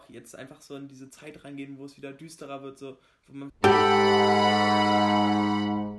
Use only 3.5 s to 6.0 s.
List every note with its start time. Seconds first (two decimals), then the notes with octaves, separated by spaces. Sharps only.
3.64 G#2 G4 A4 F#5 G5 B5